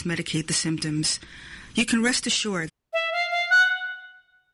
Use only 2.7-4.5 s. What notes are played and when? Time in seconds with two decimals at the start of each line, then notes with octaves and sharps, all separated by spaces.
2.93 E5
3.12 F5
3.31 F5
3.50 F#5